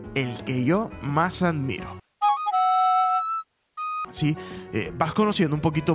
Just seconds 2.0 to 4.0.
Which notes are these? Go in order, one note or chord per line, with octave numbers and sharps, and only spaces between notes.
G#5 D#6
C#6
D#6
G#5
F#5 E6
D#6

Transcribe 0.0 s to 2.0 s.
el que yo más admiro.